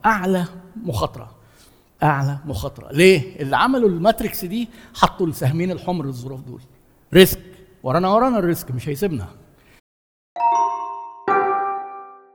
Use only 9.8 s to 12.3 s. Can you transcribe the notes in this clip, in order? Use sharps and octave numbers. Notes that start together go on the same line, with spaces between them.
F5 A#5
G4 C6
G4 B4 F#5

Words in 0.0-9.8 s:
أعلى مخاطرة. أعلى مخاطرة. ليه؟ اللي عملوا ال matrix دي حطوا السهمين الحمر الظروف دول. risk. ورانا ورانا ال risk مش هيسيبنا.